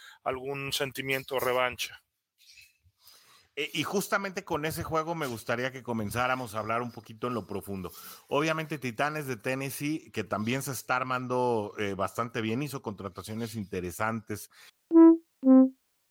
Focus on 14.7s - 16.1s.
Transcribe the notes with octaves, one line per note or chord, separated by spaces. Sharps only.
E4
C4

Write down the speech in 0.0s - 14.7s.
algún sentimiento de revancha. Eh, y justamente con ese juego me gustaría que comenzáramos a hablar un poquito en lo profundo. Obviamente Titanes de Tennessee, que también se está armando eh, bastante bien, hizo contrataciones interesantes